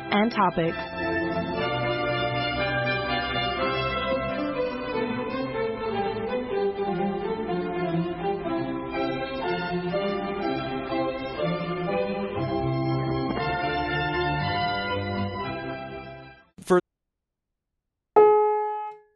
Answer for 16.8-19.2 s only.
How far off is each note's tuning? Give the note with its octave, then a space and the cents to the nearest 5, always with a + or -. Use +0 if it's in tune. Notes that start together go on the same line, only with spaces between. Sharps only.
G#4 +30